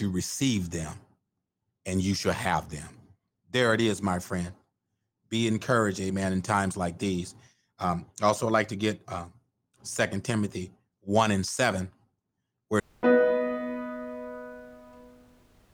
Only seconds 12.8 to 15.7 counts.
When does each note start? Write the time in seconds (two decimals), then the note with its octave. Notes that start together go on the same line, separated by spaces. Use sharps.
13.03 B3 B4 D#5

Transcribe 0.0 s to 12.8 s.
you receive them and you shall have them there it is, my friend. Be encouraged, amen, in times like these. Um, I also like to get uh, Second Timothy 1 and 7, where